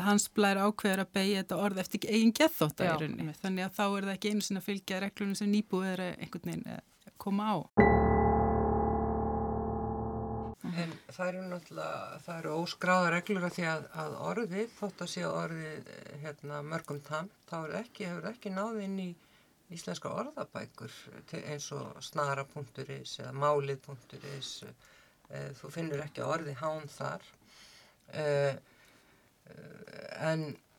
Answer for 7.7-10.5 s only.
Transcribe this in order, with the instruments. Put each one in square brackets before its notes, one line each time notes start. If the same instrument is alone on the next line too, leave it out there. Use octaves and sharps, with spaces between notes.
[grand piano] D1 A#1 B6